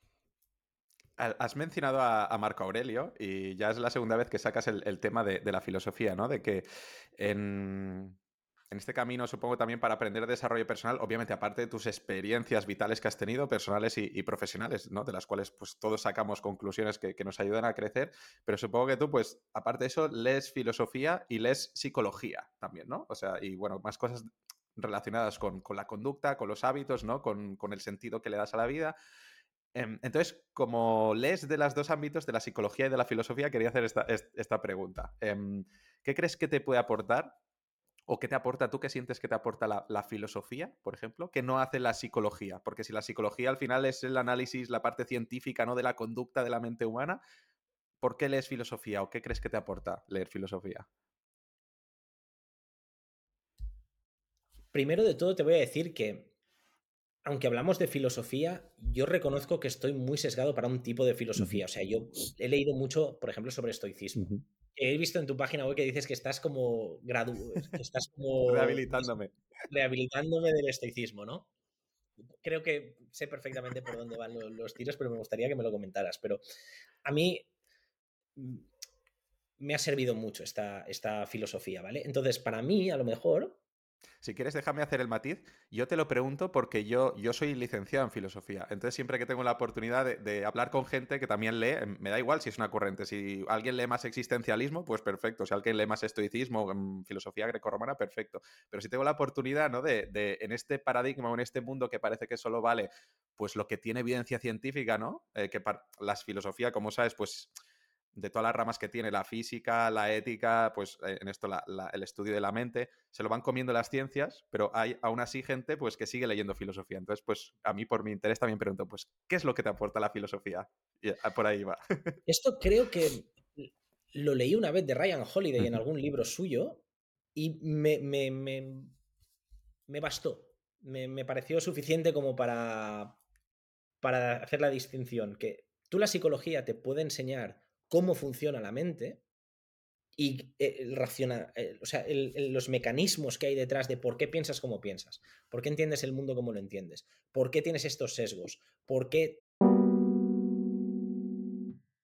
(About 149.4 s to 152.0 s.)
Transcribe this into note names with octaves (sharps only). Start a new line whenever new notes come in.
G3 A#3 B3 F#4